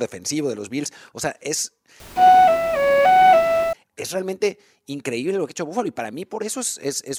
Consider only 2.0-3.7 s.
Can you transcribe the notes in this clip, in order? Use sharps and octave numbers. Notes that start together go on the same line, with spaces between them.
F#5
E5
C#5
F#5
E5